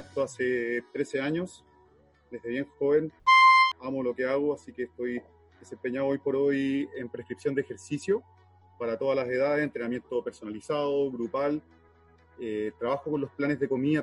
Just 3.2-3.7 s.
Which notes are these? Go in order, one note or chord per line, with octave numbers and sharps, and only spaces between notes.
C6